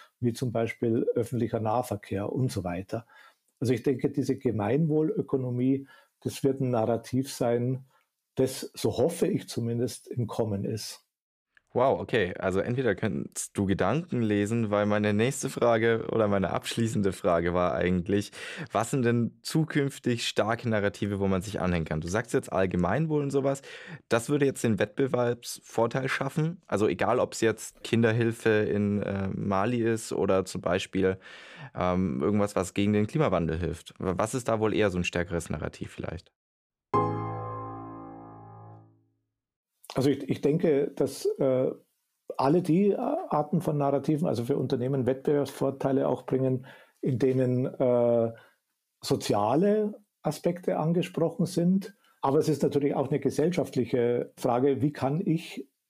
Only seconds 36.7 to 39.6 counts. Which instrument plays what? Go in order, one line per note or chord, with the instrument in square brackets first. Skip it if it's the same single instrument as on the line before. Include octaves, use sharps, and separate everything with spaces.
[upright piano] A1 G#4 C6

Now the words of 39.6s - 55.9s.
Also ich, ich denke, dass äh, alle die Arten von Narrativen, also für Unternehmen Wettbewerbsvorteile auch bringen, in denen äh, soziale Aspekte angesprochen sind. Aber es ist natürlich auch eine gesellschaftliche Frage, wie kann ich